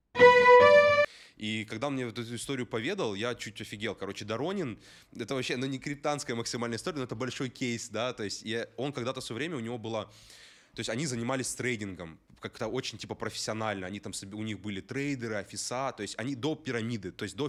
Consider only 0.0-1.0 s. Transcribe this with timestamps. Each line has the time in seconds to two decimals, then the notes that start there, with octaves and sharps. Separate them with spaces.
0.19 B4
0.60 D5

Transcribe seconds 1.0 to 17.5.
И когда он мне эту историю поведал, я чуть офигел. Короче, Доронин, это вообще, ну, не криптанская максимальная история, но это большой кейс, да, то есть я, он когда-то в свое время, у него была то есть они занимались трейдингом как-то очень типа профессионально. Они там у них были трейдеры, офиса, то есть они до пирамиды, то есть до